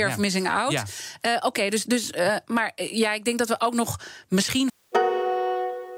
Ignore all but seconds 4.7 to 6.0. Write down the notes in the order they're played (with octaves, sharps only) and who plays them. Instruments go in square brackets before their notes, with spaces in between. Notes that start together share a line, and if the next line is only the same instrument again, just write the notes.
[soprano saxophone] F#4 [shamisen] G#4 A#4 F#5 [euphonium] B4